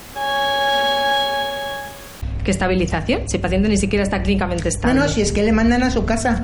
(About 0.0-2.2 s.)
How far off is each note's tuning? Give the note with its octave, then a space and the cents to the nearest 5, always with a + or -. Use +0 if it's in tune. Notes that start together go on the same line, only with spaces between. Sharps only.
C#5 +10 G#5 -5